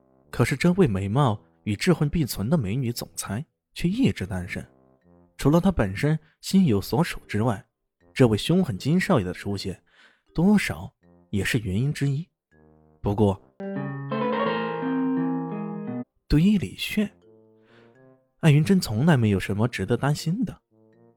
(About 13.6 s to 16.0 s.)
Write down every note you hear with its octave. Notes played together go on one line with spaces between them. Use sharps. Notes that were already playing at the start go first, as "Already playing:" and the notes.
Already playing: G3
C#3
A3 C5
B4
A#4 C5
C#5
E3 A#4 C5
C4
E3
G#3
B2